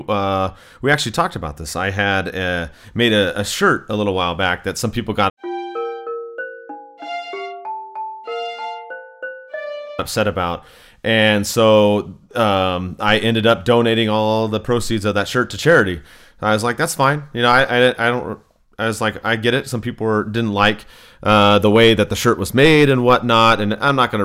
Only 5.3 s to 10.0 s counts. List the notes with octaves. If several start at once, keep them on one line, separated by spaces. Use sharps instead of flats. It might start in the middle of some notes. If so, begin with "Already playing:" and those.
F4 G5
A#4
A#4
C5
D4
D4 F5
G4
A5
A5
A#4 F5
A5
C5
C5
D5 D#5